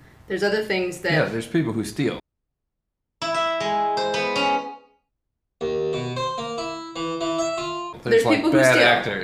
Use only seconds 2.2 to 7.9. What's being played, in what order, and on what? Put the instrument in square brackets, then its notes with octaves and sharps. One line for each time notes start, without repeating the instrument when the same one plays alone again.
[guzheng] E4
E5
G#3
C5
B3
C#4
[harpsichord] D#2
B2
C5
A#3
E4
E3
E3
E5
F4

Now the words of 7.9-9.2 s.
There's, there's, like people bad who steal. actors.